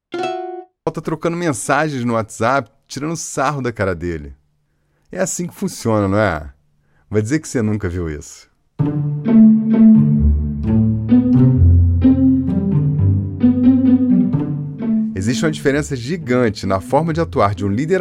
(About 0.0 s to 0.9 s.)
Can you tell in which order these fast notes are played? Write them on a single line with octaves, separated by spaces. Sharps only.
F4 F#4 E5